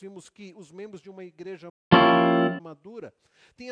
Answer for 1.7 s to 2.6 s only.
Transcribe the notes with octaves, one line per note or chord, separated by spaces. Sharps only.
F3 A#3 C#4 E4 F4 G4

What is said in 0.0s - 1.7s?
vimos que os membros de uma igreja